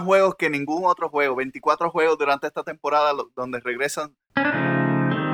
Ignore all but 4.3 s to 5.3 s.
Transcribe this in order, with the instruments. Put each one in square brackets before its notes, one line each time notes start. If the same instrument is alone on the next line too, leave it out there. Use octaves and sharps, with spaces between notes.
[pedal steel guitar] C#4
D4
C#3 F3 A3 D#4
D#3 G3 C4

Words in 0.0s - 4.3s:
juegos que ningún otro juego, 24 juegos durante esta temporada donde regresan